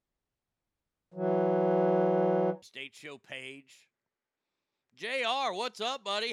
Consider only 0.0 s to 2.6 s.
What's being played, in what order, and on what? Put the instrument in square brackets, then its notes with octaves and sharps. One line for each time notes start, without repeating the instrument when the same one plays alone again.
[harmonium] E3 F#3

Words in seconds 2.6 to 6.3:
State Show page. Jr., what's up, buddy?